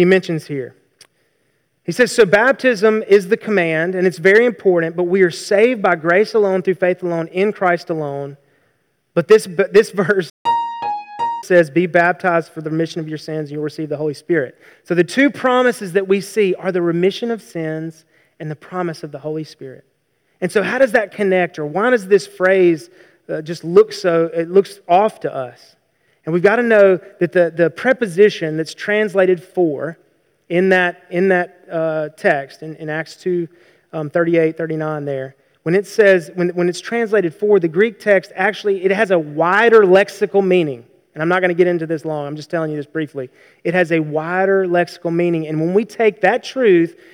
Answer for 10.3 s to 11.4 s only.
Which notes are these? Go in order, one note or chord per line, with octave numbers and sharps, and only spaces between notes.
A#5
G#5
A#5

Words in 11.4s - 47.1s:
says, Be baptized for the remission of your sins, and you'll receive the Holy Spirit. So the two promises that we see are the remission of sins and the promise of the Holy Spirit. And so, how does that connect, or why does this phrase uh, just look so, it looks off to us? And we've got to know that the, the preposition that's translated for in that, in that uh, text, in, in Acts 2 um, 38, 39 there, when it says, when, when it's translated for, the Greek text actually, it has a wider lexical meaning. And I'm not going to get into this long, I'm just telling you this briefly. It has a wider lexical meaning. And when we take that truth